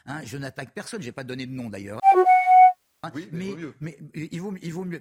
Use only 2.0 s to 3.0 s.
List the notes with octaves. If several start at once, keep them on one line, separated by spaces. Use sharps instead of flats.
G5
F#4
F#5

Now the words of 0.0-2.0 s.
Hein. Je n'attaque personne. J'ai pas donné de nom d'ailleurs.